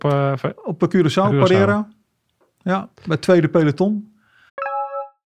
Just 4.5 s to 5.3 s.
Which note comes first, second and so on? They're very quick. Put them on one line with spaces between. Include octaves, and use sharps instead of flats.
C#5 E6 G#5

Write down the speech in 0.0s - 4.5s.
eh, Op eh, Curaçao, Curaçao. Parera. Ja, bij het tweede peloton.